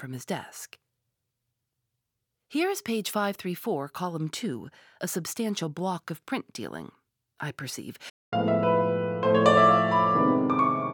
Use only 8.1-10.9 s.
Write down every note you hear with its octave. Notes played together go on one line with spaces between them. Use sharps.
A2 F3 G#3 B3 F5
E5
B4
A2 F3 A3 C5
C#5
D5
E5
F5
B5
C3 D#3 G#3 B3
D6
C#6